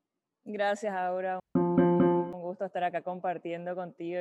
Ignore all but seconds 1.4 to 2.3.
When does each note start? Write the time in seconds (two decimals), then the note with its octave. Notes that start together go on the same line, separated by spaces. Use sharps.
1.55 F3
1.77 F3
2.00 F3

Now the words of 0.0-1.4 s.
Gracias, Aura.